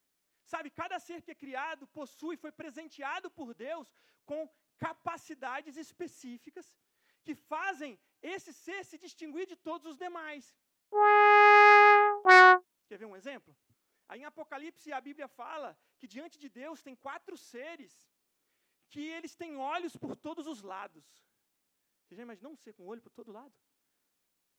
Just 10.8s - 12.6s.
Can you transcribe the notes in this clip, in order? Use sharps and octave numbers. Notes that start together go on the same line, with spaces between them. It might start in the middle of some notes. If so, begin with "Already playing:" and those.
G#4
F#4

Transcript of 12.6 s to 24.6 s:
Quer ver um exemplo? Aí em Apocalipse a Bíblia fala que diante de Deus tem quatro seres que eles têm olhos por todos os lados. Você já imaginou um ser com olho por todo lado?